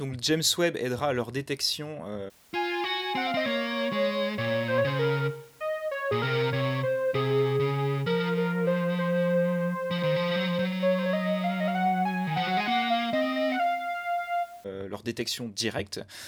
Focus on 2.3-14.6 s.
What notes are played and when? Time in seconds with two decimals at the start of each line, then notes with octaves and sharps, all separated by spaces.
2.54 F4 G#5
2.84 F#4
3.15 C4 F#5
3.27 F5
3.34 C4 D#5
3.46 A#3 C#5
3.92 G#3
4.38 A#2 C#5
4.68 C5
4.78 C#5
4.85 C#3 C5
4.99 A#4
5.60 D#5
5.91 C#5
6.11 A#2 G#4
6.22 C3 A#4
6.53 C3 C#5
6.83 C5
7.14 C3 G#4
7.60 C#3
8.06 F3 A#4
8.37 A#4
8.67 C5
8.99 C5
9.91 F3
10.03 D#3
10.16 F3
10.36 F#3
10.48 F3
10.59 F#3
10.82 C#5
10.99 C5
11.06 C#5
11.13 D#5
11.44 F5
11.60 D#5
11.68 F5
11.75 F#5
12.05 G#5
12.27 D#3
12.36 F3 F#5
12.47 F#3
12.57 G#3 G#5
12.66 A#3 F#5
12.90 F5
13.13 C4 D#5
13.36 D#5
13.52 F#5
13.60 F5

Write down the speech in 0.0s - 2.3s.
Donc James Webb aidera à leur détection,